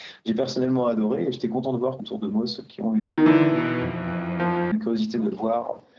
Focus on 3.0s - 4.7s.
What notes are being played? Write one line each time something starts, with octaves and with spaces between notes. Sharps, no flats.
D#3
D3 E3
B2
F2
F3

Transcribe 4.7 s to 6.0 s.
la curiosité de le voir